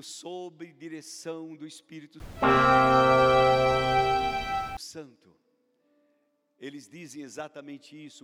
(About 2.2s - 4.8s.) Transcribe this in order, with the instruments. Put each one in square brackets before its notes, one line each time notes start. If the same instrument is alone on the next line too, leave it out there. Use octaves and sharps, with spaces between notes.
[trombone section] C3 [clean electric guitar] A#3 C4 [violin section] E5 G5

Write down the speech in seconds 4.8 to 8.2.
Santo eles dizem exatamente isso